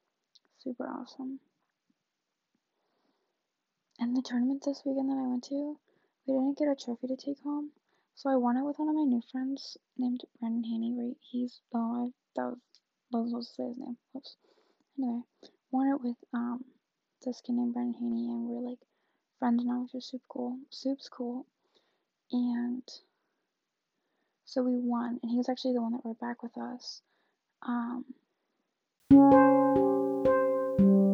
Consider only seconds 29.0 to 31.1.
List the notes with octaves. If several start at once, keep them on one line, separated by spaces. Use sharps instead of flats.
C#4
C5
G4
C5
G3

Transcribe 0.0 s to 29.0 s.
Super awesome. And the tournament this weekend that I went to, we didn't get a trophy to take home. So I won it with one of my new friends named Brandon Haney. Right? He's oh, I that was was supposed to say his name. Oops. Anyway, won it with um this kid named Brandon Haney, and we're like friends now, which is super cool. Soup's cool, and so we won, and he was actually the one that rode back with us. Um,